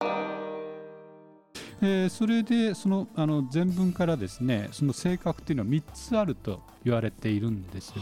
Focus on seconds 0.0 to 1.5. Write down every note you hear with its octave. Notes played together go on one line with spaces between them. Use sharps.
D#3 G3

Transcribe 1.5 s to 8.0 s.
えー、それでそのあの全文からですねその性格っていうのは3つあると言われているんですよ。